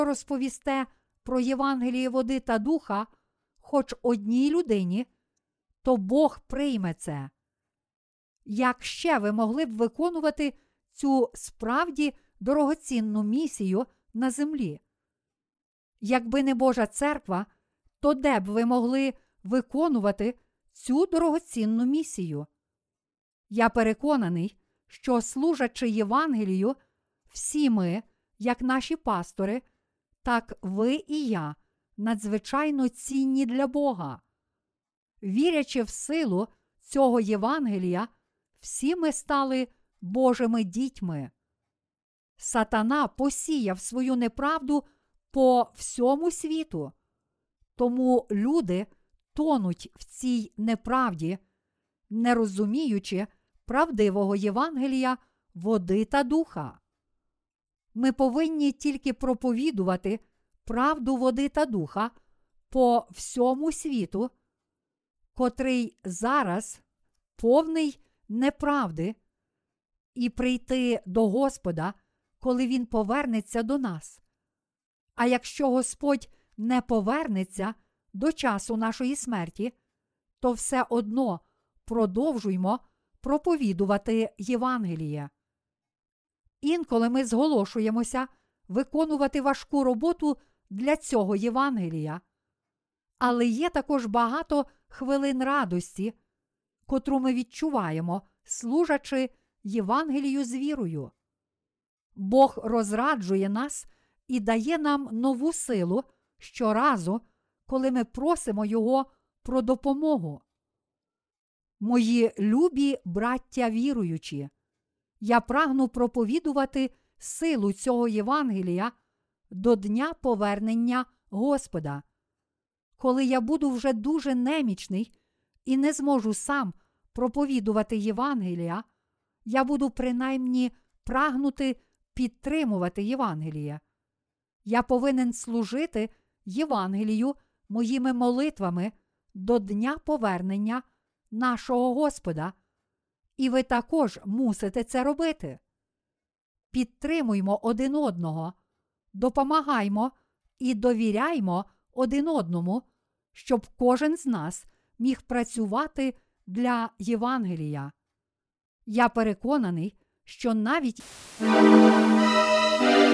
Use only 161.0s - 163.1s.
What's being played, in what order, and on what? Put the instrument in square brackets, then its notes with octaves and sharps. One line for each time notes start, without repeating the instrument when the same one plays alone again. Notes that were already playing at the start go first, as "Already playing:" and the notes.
[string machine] A3 D#4 G4 B4
D#5 B5 E6
B3 D4 G4 D5 D#5 F5